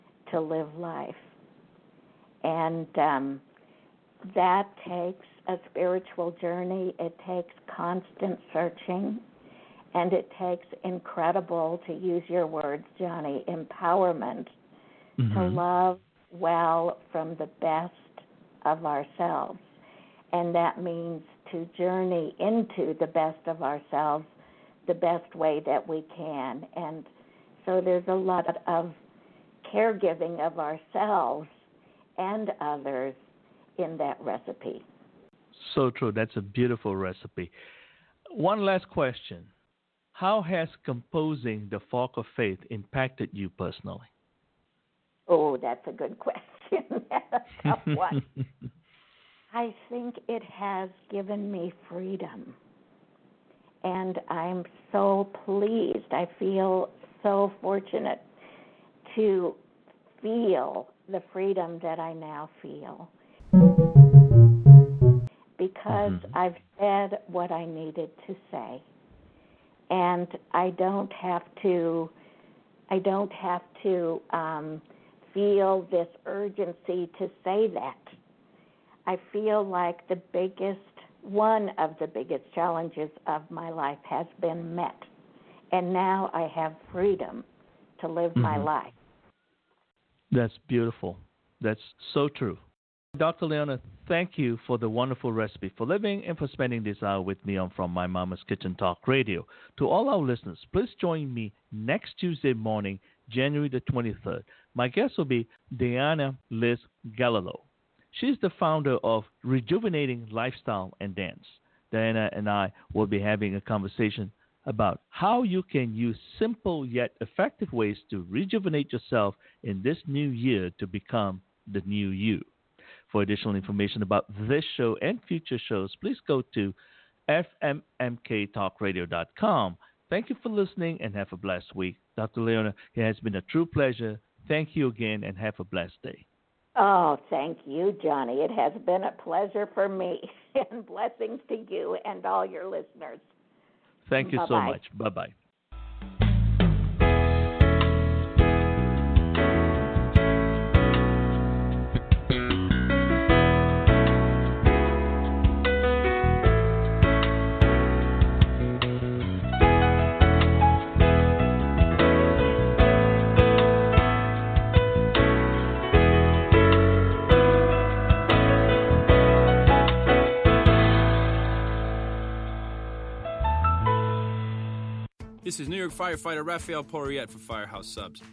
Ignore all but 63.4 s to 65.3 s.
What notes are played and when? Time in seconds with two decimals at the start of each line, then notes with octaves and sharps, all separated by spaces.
63.53 F#3
63.60 E3
63.78 E3
63.95 C#3
64.13 C#3
64.31 A#2
64.66 C#3
65.01 B2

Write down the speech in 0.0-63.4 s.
to live life. And um, that takes a spiritual journey, it takes constant searching, and it takes incredible, to use your words, Johnny, empowerment mm-hmm. to love well from the best of ourselves. And that means to journey into the best of ourselves the best way that we can. And so there's a lot of caregiving of ourselves and others in that recipe. So true. That's a beautiful recipe. One last question. How has composing the Fog of Faith impacted you personally? Oh, that's a good question. that's a tough one. I think it has given me freedom. And I'm so pleased. I feel so fortunate to feel the freedom that I now feel